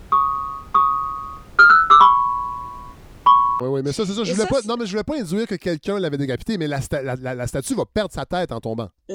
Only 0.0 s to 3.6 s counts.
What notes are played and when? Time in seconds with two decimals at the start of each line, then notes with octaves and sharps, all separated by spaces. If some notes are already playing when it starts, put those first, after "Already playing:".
0.12 C#6 D#6
0.74 C#6 D#6
1.59 D#6 F6
1.70 E6 F#6
1.90 D6 E6
2.00 B5 C#6
3.26 B5 C#6